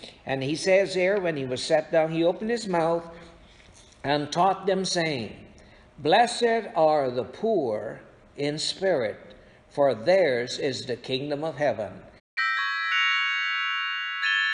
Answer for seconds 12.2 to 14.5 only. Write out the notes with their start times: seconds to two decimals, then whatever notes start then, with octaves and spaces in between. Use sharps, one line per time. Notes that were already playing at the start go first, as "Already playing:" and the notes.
12.37 E6 G6 A#6 B6 D7
12.57 C#6 G#6
12.91 F#6 C#7 F7
13.12 A#6
14.22 G#6 A6 D#7 E7 G7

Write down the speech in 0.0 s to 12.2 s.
And he says here, when he was sat down, he opened his mouth and taught them, saying, Blessed are the poor in spirit, for theirs is the kingdom of heaven.